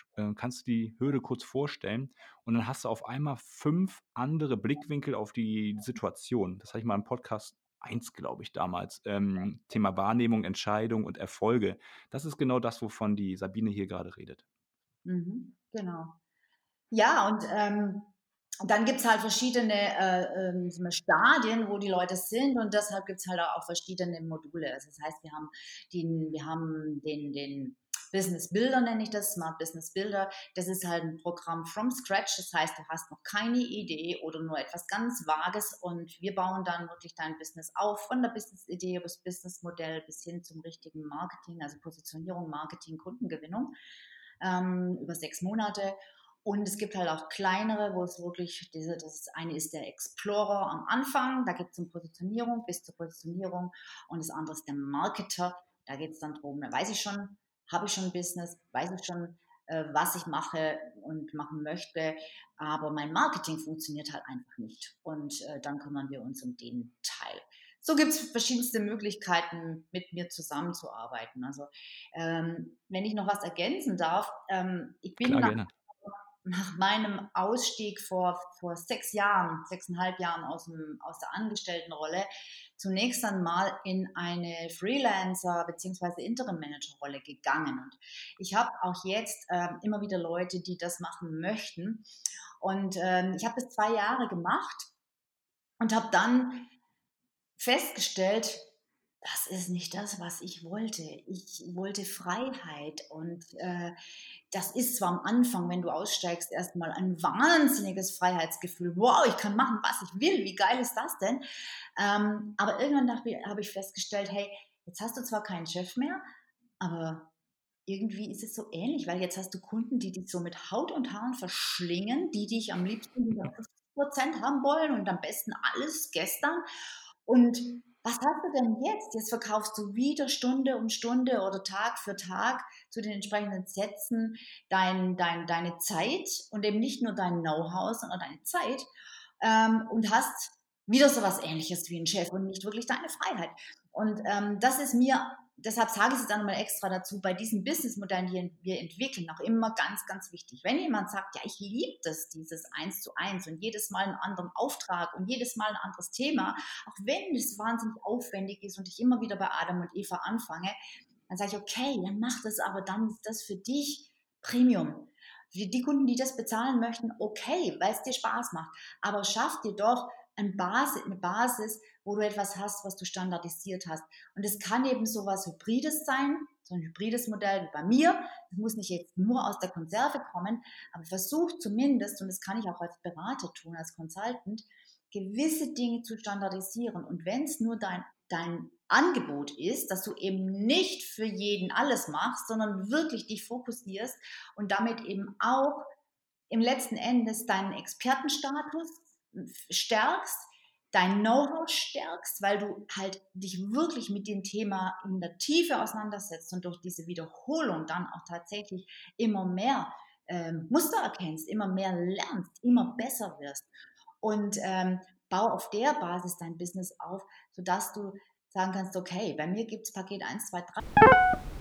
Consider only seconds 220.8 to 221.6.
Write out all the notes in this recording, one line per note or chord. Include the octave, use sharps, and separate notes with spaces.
G#5
A4
C5
F#5